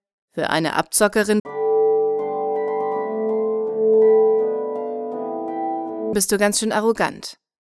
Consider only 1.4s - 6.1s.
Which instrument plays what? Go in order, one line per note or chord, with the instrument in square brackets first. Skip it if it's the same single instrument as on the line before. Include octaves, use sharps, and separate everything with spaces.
[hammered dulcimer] D3 G3 D4 B5 D6
D3 G3 B3 A5 C6
G5 B5
A5 C6
B5 D6
C3 F3 A3 D4 B5 D6
A5 C6
D3 F3 A3
A5
G5 B5
B2 B3 D4
F5 A5
C3 E3 B3
E5 G5
A2 E3 B3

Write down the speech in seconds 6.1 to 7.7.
bist du ganz schön arrogant.